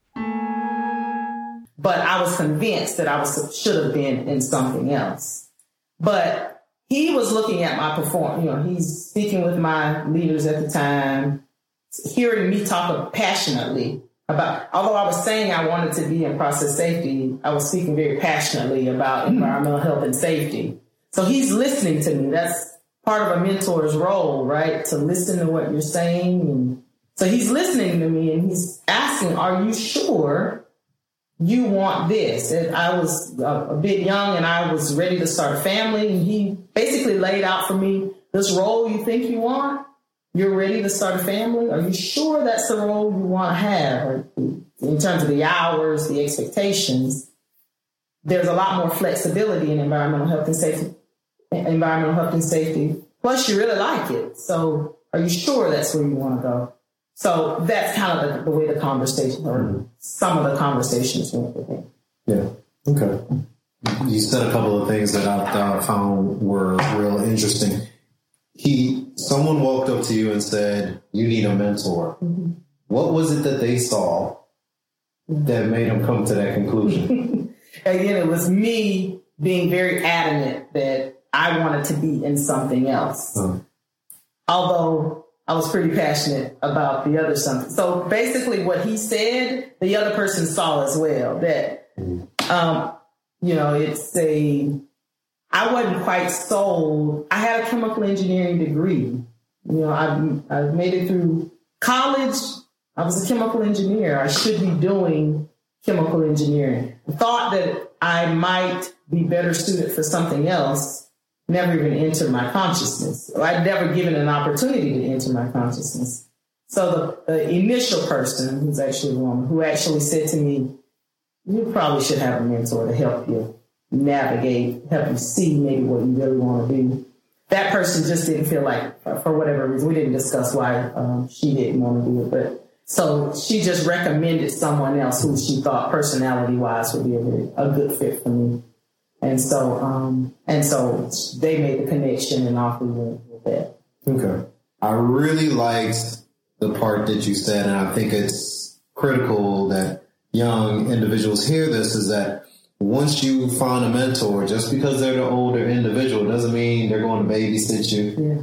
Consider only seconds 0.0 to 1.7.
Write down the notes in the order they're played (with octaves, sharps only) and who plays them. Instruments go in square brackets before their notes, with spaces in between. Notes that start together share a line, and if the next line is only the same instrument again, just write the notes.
[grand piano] A3 [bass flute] A#3 [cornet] G#5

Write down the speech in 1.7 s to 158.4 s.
but I was convinced that I was should have been in something else. But he was looking at my performance. You know, he's speaking with my leaders at the time, hearing me talk passionately about, although I was saying I wanted to be in process safety, I was speaking very passionately about mm-hmm. environmental health and safety. So he's listening to me. That's part of a mentor's role, right? To listen to what you're saying. And so he's listening to me and he's asking, are you sure you want this. And I was a, a, bit young and I was ready to start a family. And he basically laid out for me this role you think you want. You're ready to start a family. Are you sure that's the role you want to have? in terms of the hours, the expectations, there's a lot more flexibility in environmental health and safety. Environmental health and safety. Plus, you really like it. So, are you sure that's where you want to go? So that's kind of the, the way the conversation, or some of the conversations went with him. Yeah. Okay. You said a couple of things that I, found were real interesting. He, someone walked up to you and said, "You need a mentor." Mm-hmm. What was it that they saw that made them come to that conclusion? Again, it was me being very adamant that I wanted to be in something else. Uh-huh. Although I was pretty passionate about the other something. So basically, what he said, the other person saw as well. That, um, you know, it's a. I wasn't quite sold. I had a chemical engineering degree. You know, I've, I've made it through college. I was a chemical engineer. I should be doing chemical engineering. Thought that I might be better suited for something else never even entered my consciousness. I'd never given an opportunity to enter my consciousness. So the, the initial person, who's actually a woman, who actually said to me, you probably should have a mentor to help you navigate, help you see maybe what you really want to do. That person just didn't feel like, for whatever reason, we didn't discuss why um, she didn't want to do it, but so she just recommended someone else who she thought personality wise would be a, a good fit for me. And so, um, and so they made the connection and off we went with that. Okay. I really liked the part that you said, and I think it's critical that young individuals hear this is that once you find a mentor, just because they're the older individual doesn't mean they're going to babysit you. Yeah.